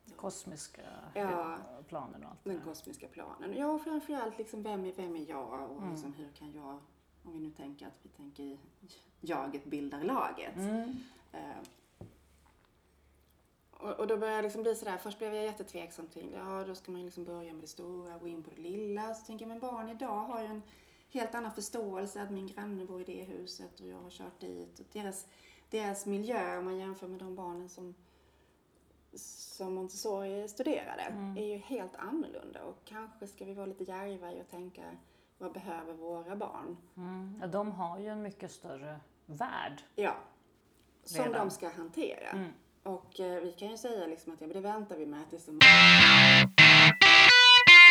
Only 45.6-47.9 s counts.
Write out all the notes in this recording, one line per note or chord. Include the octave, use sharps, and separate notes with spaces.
F2 C4
C2
D#3 A3
E4 G4
B4
F4